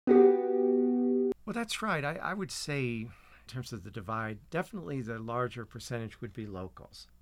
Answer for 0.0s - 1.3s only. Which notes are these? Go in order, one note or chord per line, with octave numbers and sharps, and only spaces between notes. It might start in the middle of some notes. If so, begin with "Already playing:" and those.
B3 F#4 G4